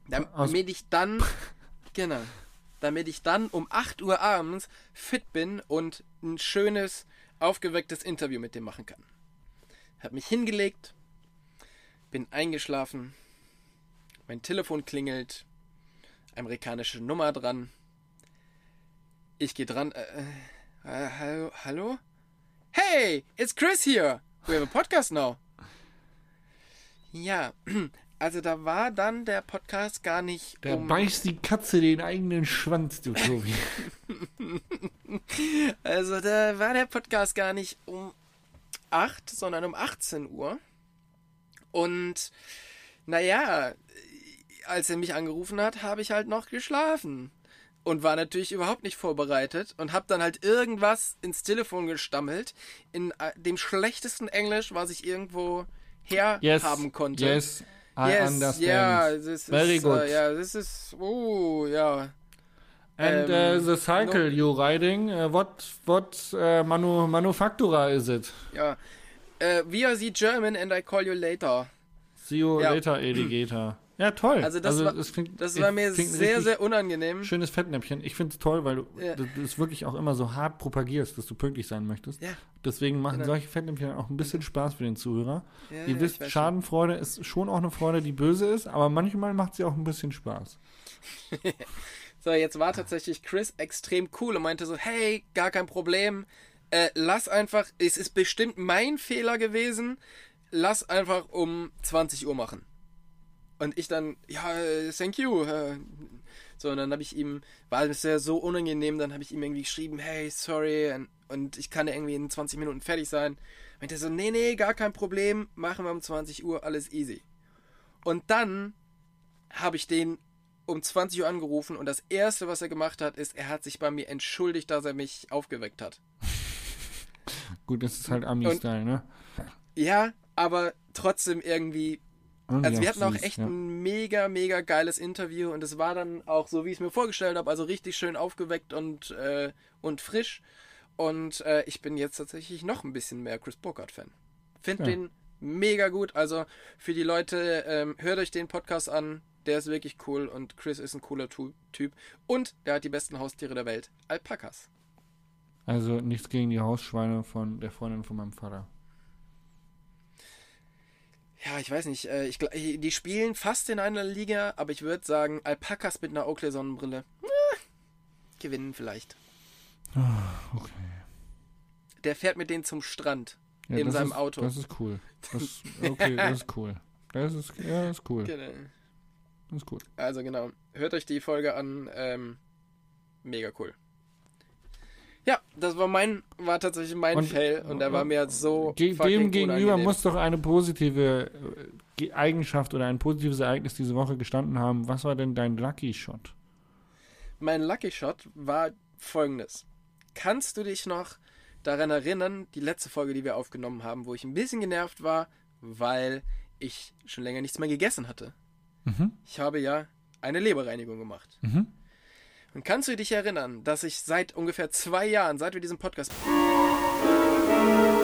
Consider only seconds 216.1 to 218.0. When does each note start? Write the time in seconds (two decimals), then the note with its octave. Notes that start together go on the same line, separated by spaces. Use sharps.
216.24 D4 F4 C#5 A#5 B5
216.98 C4 C#4 D#4 E4 A4 A#4
217.46 A3 D4 G#4 A#4 E5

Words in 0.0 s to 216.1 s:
Damit ich dann, genau, damit ich dann um 8 Uhr abends fit bin und ein schönes, aufgewecktes Interview mit dem machen kann. Hab mich hingelegt, bin eingeschlafen, mein Telefon klingelt, amerikanische Nummer dran. Ich gehe dran. Äh, äh, hallo, hallo? Hey, it's Chris here. We have a podcast now. Ja, also da war dann der Podcast gar nicht. Da um beißt die Katze den eigenen Schwanz, du Tobi. also da war der Podcast gar nicht um 8, sondern um 18 Uhr. Und naja, als er mich angerufen hat, habe ich halt noch geschlafen. Und war natürlich überhaupt nicht vorbereitet und habe dann halt irgendwas ins Telefon gestammelt, in äh, dem schlechtesten Englisch, was ich irgendwo her yes, haben konnte. Yes, I yes, understand. yeah, this Very is, good. Uh, yeah, this is, oh, yeah. And Ähm, uh, the cycle you riding, uh, what what uh, manu manufacturer is it? Äh, we are the German and I call you later. See you Ja. later, Alligator. Ja, toll. Also das war- klingt, Das war mir sehr, sehr unangenehm. Schönes Fettnäpfchen. Ich finde es toll, weil du Ja. es wirklich auch immer so hart propagierst, dass du pünktlich sein möchtest. Ja. Deswegen machen Genau. solche Fettnäpfchen auch ein bisschen Spaß für den Zuhörer. Ja, Ihr ja, wisst, Schadenfreude ist schon auch eine Freude, die böse ist, aber manchmal macht sie auch ein bisschen Spaß. So, jetzt war tatsächlich Chris extrem cool und meinte so, hey, gar kein Problem. Äh, lass einfach, es ist bestimmt mein Fehler gewesen. Lass einfach um 20 Uhr machen. Und ich dann, ja, äh, thank you. äh. So, und dann habe ich ihm, war es ja so unangenehm, dann habe ich ihm irgendwie geschrieben, hey, sorry, und, und ich kann irgendwie in 20 Minuten fertig sein. Meinte er so, nee, nee, gar kein Problem, machen wir um 20 Uhr, alles easy. Und dann habe ich den um 20 Uhr angerufen und das erste, was er gemacht hat, ist, er hat sich bei mir entschuldigt, dass er mich aufgeweckt hat. Gut, das ist halt Ami-Style, ne? Ja, aber trotzdem irgendwie. Und Also ja, wir hatten auch echt ja. ein mega, mega geiles Interview und es war dann auch so, wie ich es mir vorgestellt habe, also richtig schön aufgeweckt und, äh, und frisch. Und äh, ich bin jetzt tatsächlich noch ein bisschen mehr Chris Burkhardt-Fan. Find Ja. den mega gut. Also für die Leute, ähm, hört euch den Podcast an. Der ist wirklich cool und Chris ist ein cooler Tu- Typ. Und der hat die besten Haustiere der Welt. Alpakas. Also nichts gegen die Hausschweine von der Freundin von meinem Vater. Ja, ich weiß nicht. Äh, ich, gl- die spielen fast in einer Liga, aber ich würde sagen, Alpakas mit einer Oakley-Sonnenbrille äh, gewinnen vielleicht. Okay. Der fährt mit denen zum Strand Ja, in seinem ist, Auto. Das ist cool. Das, okay, das ist cool. Das ist, ja, das ist cool. Genau. Das ist gut. Also genau, hört euch die Folge an. Ähm, mega cool. Ja, das war mein, war tatsächlich mein Und- Fail und der war mir so Ge dem gegenüber unangenehm. muss doch eine positive äh, Ge- Eigenschaft oder ein positives Ereignis diese Woche gestanden haben. Was war denn dein Lucky Shot? Mein Lucky Shot war folgendes. Kannst du dich noch daran erinnern, die letzte Folge, die wir aufgenommen haben, wo ich ein bisschen genervt war, weil ich schon länger nichts mehr gegessen hatte? Mhm. Ich habe ja eine Leberreinigung gemacht. Mhm. Und kannst du dich erinnern, dass ich seit ungefähr zwei Jahren, seit wir diesen Podcast